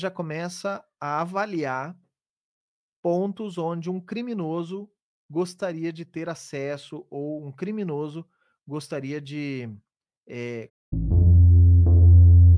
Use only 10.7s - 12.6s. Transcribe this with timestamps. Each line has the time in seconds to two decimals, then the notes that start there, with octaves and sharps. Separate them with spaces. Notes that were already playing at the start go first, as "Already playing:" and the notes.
10.92 A1
11.11 F2
11.86 F2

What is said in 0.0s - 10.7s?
já começa a avaliar pontos onde um criminoso gostaria de ter acesso ou um criminoso gostaria de é,